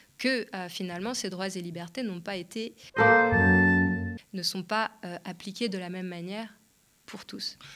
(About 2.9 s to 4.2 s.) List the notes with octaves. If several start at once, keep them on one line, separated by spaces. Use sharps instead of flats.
A#3 A4 C5 D#5
F#2 A5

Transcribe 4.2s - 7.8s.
ne sont pas euh, appliqués de la même manière pour tous.